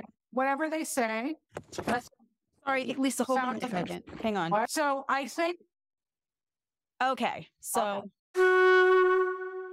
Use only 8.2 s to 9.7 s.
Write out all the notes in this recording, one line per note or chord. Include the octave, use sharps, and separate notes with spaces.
F#4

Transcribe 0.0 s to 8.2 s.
And whatever they say. Sorry, Lisa, hold on a second. Hang on. So I think. Okay. So okay.